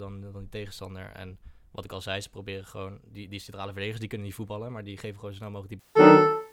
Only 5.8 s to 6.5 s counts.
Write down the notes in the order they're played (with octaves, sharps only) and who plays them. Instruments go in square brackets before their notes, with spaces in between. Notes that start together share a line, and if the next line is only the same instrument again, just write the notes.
[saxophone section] D#3 F#3 B3 D4 A4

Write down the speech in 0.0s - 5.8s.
dan, dan die tegenstander. En wat ik al zei, ze proberen gewoon... Die, die centrale verdedigers die kunnen niet voetballen. Maar die geven gewoon zo snel mogelijk